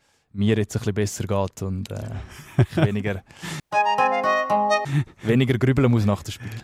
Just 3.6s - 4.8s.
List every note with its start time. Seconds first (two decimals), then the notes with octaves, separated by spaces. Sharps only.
3.72 G#3 G#5
3.85 A#5
3.98 C4 G#5
4.11 F5
4.23 F#4 D#5
4.50 G#3
4.69 D#5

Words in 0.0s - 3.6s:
mir jetzt ein bisschen besser geht und äh, weniger,